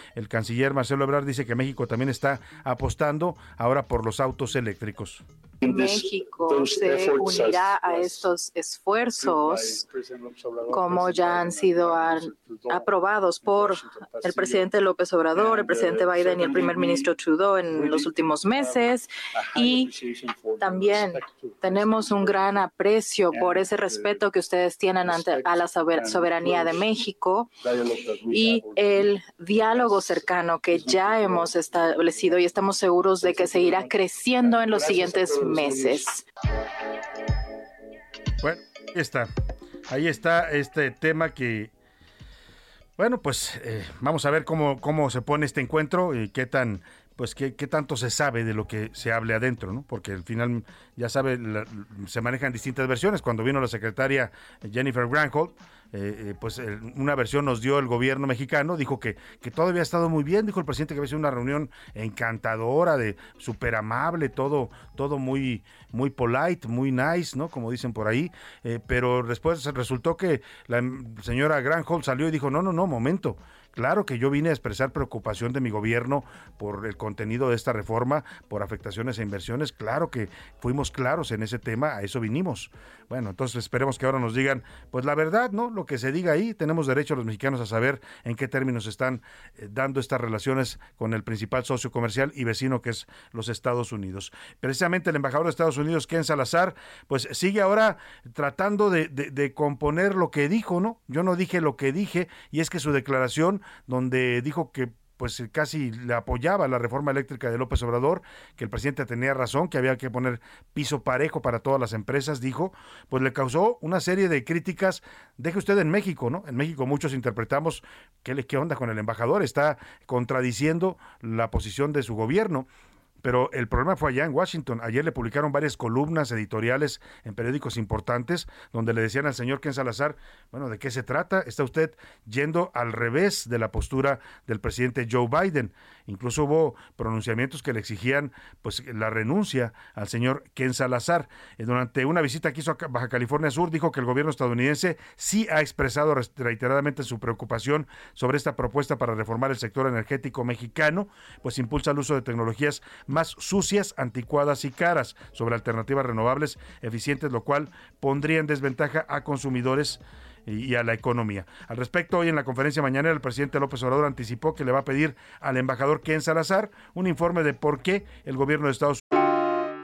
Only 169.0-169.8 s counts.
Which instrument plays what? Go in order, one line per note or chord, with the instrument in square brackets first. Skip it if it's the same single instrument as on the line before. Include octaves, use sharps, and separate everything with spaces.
[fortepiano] D3 [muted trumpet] F4 [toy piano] F#4 G5 [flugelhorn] D#5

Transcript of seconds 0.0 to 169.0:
El canciller Marcelo Ebrard dice que México también está apostando ahora por los autos eléctricos. México se unirá a estos esfuerzos como ya han sido aprobados por el presidente López Obrador, el presidente Biden y el primer ministro Trudeau en los últimos meses. Y también tenemos un gran aprecio por ese respeto que ustedes tienen ante a la soberanía de México y el diálogo cercano que ya hemos establecido y estamos seguros de que seguirá creciendo en los siguientes meses. Bueno, ahí está. Ahí está este tema que, bueno, pues eh, vamos a ver cómo, cómo se pone este encuentro y qué tan pues qué, tanto se sabe de lo que se hable adentro, ¿no? Porque al final, ya sabe, se manejan distintas versiones. Cuando vino la secretaria Jennifer Granholm, eh, eh, pues una versión nos dio el gobierno mexicano, dijo que, que todo había estado muy bien, dijo el presidente que había sido una reunión encantadora, de súper amable, todo, todo muy, muy polite, muy nice, ¿no? Como dicen por ahí, eh, pero después resultó que la señora Granholm salió y dijo, no, no, no, momento, Claro que yo vine a expresar preocupación de mi gobierno por el contenido de esta reforma, por afectaciones e inversiones. Claro que fuimos claros en ese tema, a eso vinimos. Bueno, entonces esperemos que ahora nos digan, pues la verdad, ¿no? Lo que se diga ahí, tenemos derecho los mexicanos a saber en qué términos están eh, dando estas relaciones con el principal socio comercial y vecino que es los Estados Unidos. Precisamente el embajador de Estados Unidos, Ken Salazar, pues sigue ahora tratando de componer lo que dijo, ¿no? Yo no dije lo que dije y es que su declaración donde dijo que pues casi le apoyaba la reforma eléctrica de López Obrador, que el presidente tenía razón, que había que poner piso parejo para todas las empresas, dijo, pues le causó una serie de críticas. Deje usted en México, ¿no? En México muchos interpretamos qué, qué onda con el embajador, está contradiciendo la posición de su gobierno. Pero el problema fue allá en Washington. Ayer le publicaron varias columnas editoriales en periódicos importantes donde le decían al señor Ken Salazar, bueno, ¿de qué se trata? Está usted yendo al revés de la postura del presidente Joe Biden. Incluso hubo pronunciamientos que le exigían pues la renuncia al señor Ken Salazar. Eh, durante una visita que hizo a Baja California Sur dijo que el gobierno estadounidense sí ha expresado reiteradamente su preocupación sobre esta propuesta para reformar el sector energético mexicano, pues impulsa el uso de tecnologías más sucias, anticuadas y caras sobre alternativas renovables eficientes, lo cual pondría en desventaja a consumidores y a la economía. Al respecto, hoy en la conferencia mañana el presidente López Obrador anticipó que le va a pedir al embajador Ken Salazar un informe de por qué el gobierno de Estados